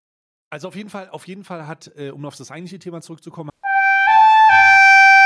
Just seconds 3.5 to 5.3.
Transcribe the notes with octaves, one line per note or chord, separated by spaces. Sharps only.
G5
A5
G5